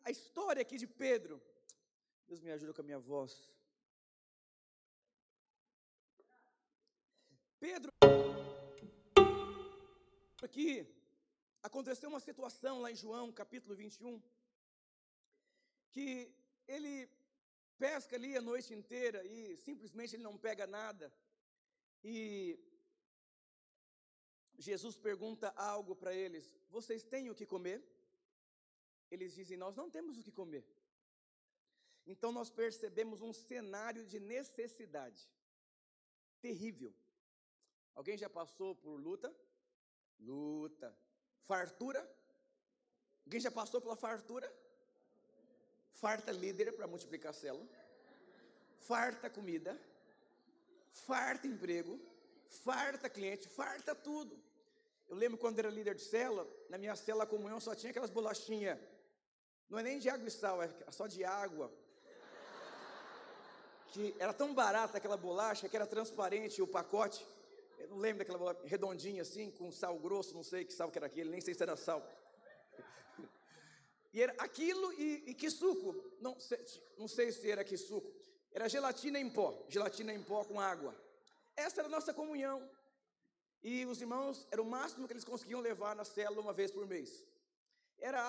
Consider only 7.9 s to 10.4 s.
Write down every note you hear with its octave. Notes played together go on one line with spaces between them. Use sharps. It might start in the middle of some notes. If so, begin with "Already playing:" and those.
C#3
G4